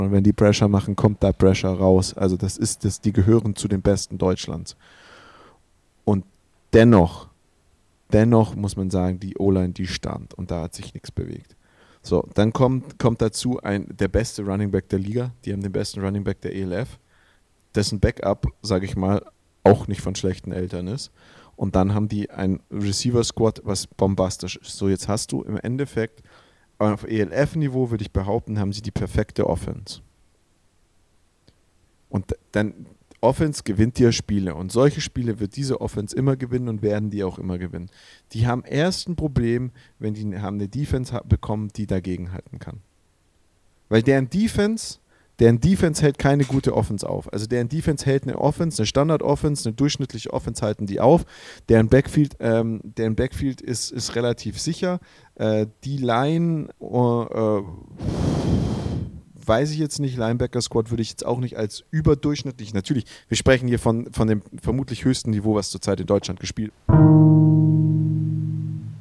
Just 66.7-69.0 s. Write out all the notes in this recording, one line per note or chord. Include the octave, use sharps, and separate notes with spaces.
A2 D#3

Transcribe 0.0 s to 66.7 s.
Und wenn die Pressure machen, kommt da Pressure raus. Also das ist das, die gehören zu den Besten Deutschlands. Und dennoch Dennoch muss man sagen, die O-Line, die stand und da hat sich nichts bewegt. So, dann kommt, kommt dazu ein, der beste Running Back der Liga. Die haben den besten Running Back der ELF, dessen Backup, sage ich mal, auch nicht von schlechten Eltern ist. Und dann haben die ein Receiver-Squad, was bombastisch ist. So, jetzt hast du im Endeffekt auf ELF-Niveau, würde ich behaupten, haben sie die perfekte Offense. Und dann, Offense gewinnt dir Spiele und solche Spiele wird diese Offense immer gewinnen und werden die auch immer gewinnen. Die haben erst ein Problem, wenn die haben eine Defense bekommen, die dagegen halten kann. Weil deren Defense, deren Defense hält keine gute Offense auf. Also deren Defense hält eine Offense, eine Standard-Offense, eine durchschnittliche Offense halten die auf. Deren Backfield, ähm, deren Backfield ist, ist relativ sicher. Äh, die Line, äh, weiß ich jetzt nicht. Linebacker-Squad würde ich jetzt auch nicht als überdurchschnittlich. Natürlich, wir sprechen hier von, von dem vermutlich höchsten Niveau, was zurzeit in Deutschland gespielt